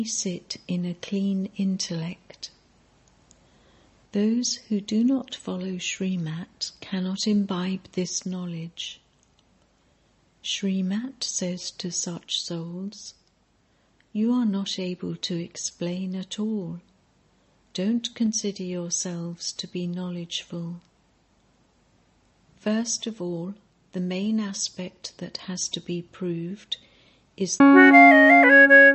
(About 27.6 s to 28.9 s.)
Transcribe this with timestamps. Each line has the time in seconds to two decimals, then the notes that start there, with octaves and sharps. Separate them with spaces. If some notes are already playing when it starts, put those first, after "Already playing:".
Already playing: C#4
27.73 F#4
27.92 F5
28.11 D#5
28.29 F5
28.43 B4
28.49 C#5
28.68 C#5